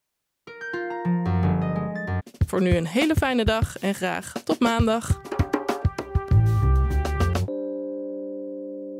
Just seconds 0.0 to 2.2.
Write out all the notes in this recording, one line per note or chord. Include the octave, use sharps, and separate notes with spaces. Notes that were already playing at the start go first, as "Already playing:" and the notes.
A#4
G6
F4
A#5
F3
F#2
G1
D#5
G#3
A6
F#2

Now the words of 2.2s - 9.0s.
Voor nu een hele fijne dag en graag tot maandag.